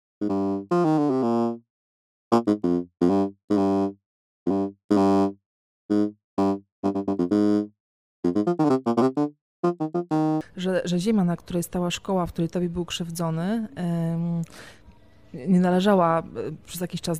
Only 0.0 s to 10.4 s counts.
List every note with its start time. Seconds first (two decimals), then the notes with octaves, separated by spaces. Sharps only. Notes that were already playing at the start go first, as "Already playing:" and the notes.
0.21 G#2
0.29 G2
0.72 F3
0.85 D#3
0.98 D3
1.11 C3
1.23 A#2
2.32 A#2
2.47 G#2
2.64 F2
3.01 F2
3.10 G2
3.50 G#2
3.57 G2
4.46 F2
4.51 G2
4.91 G#2
4.97 G2
5.90 G#2
6.38 G2
6.84 G2
6.95 G2
7.07 G2
7.19 F2
7.31 G#2
8.24 F2
8.36 G#2
8.47 F3
8.59 D#3
8.65 D3
8.70 C3
8.86 A#2
8.97 A#2
9.02 C3
9.17 D3
9.64 F3
9.80 D#3
9.95 F3
10.11 D#3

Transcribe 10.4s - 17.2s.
że, że ziemia, na której stała szkoła, w której Tobi był krzywdzony, nie należała e, przez jakiś czas